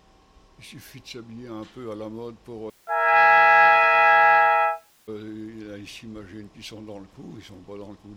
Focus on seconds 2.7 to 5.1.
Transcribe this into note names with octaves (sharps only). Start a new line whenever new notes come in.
A#4 E5 G#5